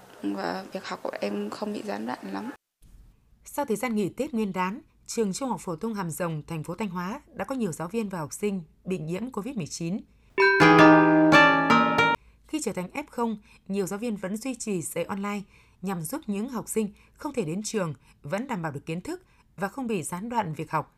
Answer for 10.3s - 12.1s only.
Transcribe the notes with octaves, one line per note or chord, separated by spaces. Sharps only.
G4 B5 G6
E3 D#4 G#4 G5
D#4 G4 D#5 A#5
C#4 D5 A5
A#3 A#4 A#5 D#6
A#4